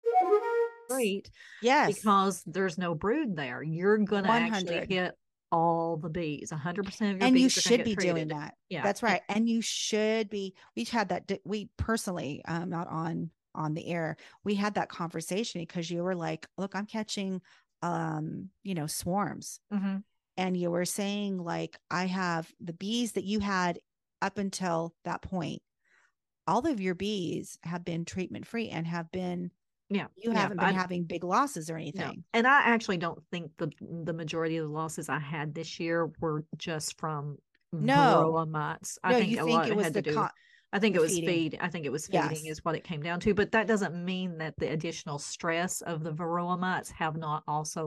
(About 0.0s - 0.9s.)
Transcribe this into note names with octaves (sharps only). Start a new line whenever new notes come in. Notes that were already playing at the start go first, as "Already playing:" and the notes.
A#4
F#5
F4
G#4
A#4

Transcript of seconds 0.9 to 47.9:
treat yes. because there's no brood there. You're going to actually 100. hit all the bees. 100% of your and you bees are gonna should be doing that. Yeah. That's right. And you should be. We've had that. We personally, um, not on on the air. We had that conversation because you were like, "Look, I'm catching, um, you know, swarms," Mhm. and you were saying like, "I have the bees that you had up until that point. All of your bees have been treatment free and have been. Yeah. You yeah, haven't been I- having big losses or no. anything. And I actually don't think the the majority of the losses I had this year were just from No. varroa mites. I no, think you a think lot it was the con- I think it was feeding. feed. I think it was feeding Yes. is what it came down to. But that doesn't mean that the additional stress of the varroa mites have not also